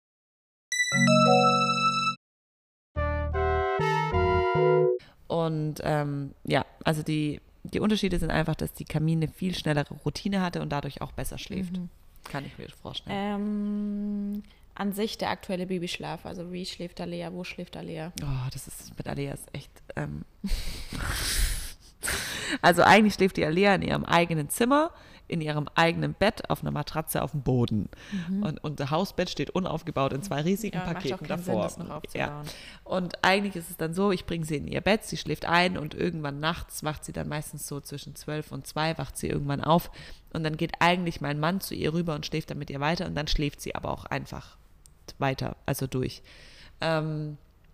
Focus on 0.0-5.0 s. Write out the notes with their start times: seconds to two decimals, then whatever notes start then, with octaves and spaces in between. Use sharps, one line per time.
0.72 B6
0.92 C#3 F#3 A#3
1.07 D#5 E6
1.25 B4 C#5 F#5
2.96 D#1 D4 D5
3.34 G4 C5 E5 F#5
3.79 D#3 A4 A#5
4.12 F1 E2 G2 F#4 A#4 F5 B5
4.55 D#3 F#4 A4 B4